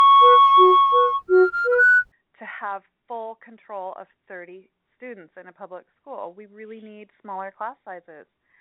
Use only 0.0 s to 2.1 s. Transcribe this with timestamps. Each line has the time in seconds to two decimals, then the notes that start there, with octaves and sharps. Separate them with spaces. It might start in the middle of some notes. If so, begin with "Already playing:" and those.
Already playing: C#6
0.20 B4
0.57 F#4
0.93 B4
1.28 F#4 F6
1.51 F6
1.64 B4
1.70 F6
1.76 F#6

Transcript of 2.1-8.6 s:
to have full control of 30 students in a public school. We really need smaller class sizes.